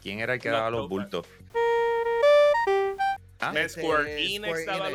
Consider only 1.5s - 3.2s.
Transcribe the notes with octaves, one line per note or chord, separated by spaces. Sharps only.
A#4
A#4
D5
A#5
G4
G5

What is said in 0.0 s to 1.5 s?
¿Quién era el que daba los bultos?